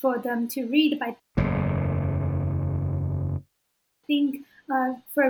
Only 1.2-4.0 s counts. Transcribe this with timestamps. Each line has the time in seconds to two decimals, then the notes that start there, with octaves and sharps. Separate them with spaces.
1.37 F#1 E2 A2